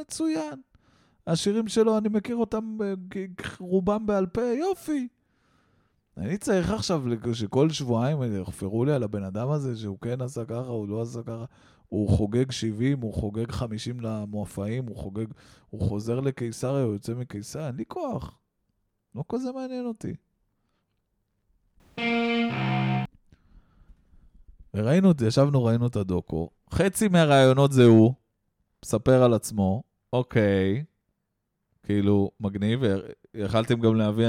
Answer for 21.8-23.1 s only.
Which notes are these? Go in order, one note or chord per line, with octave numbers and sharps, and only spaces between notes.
A#3
C2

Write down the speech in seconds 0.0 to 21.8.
מצוין. השירים שלו, אני מכיר אותם רובם בעל פה, יופי. אני צריך עכשיו שכל שבועיים יחפרו לי על הבן אדם הזה, שהוא כן עשה ככה, הוא לא עשה ככה. הוא חוגג 70, הוא חוגג 50 למופעים, הוא חוגג, הוא חוזר לקיסריה, הוא יוצא מקיסריה, אין לי כוח. לא כזה מעניין אותי.